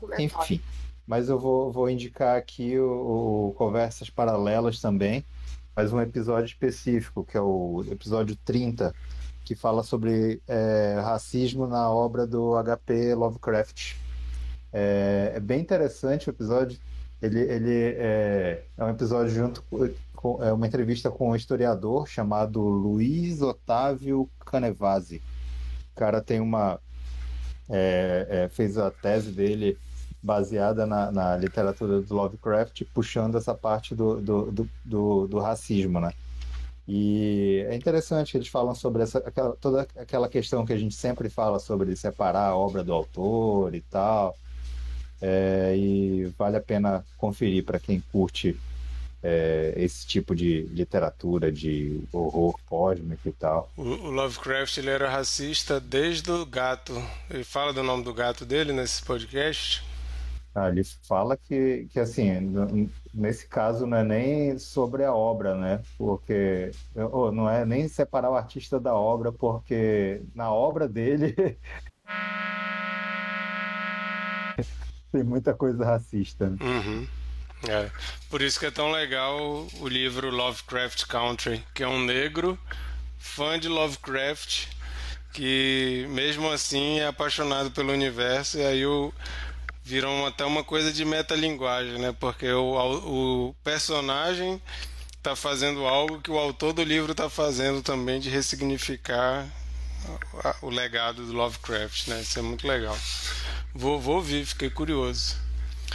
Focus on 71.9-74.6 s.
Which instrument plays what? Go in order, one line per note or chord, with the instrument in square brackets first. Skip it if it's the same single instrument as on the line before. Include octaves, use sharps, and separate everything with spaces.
[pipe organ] F#3 G#3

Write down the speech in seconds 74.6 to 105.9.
tem muita coisa racista. Né? Uhum. É. Por isso que é tão legal o livro Lovecraft Country, que é um negro fã de Lovecraft que mesmo assim é apaixonado pelo universo e aí o viram até uma coisa de metalinguagem, né? Porque o, o personagem está fazendo algo que o autor do livro está fazendo também de ressignificar o legado do Lovecraft, né? Isso é muito legal. Vou, vou ouvir, fiquei curioso.